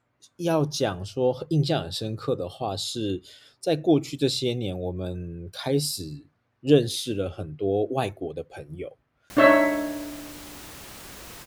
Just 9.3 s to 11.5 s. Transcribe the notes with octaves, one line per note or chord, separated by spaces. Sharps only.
D4 D#4 C#5 E5 E6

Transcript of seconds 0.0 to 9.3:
要讲说印象很深刻的话，是在过去这些年，我们开始认识了很多外国的朋友，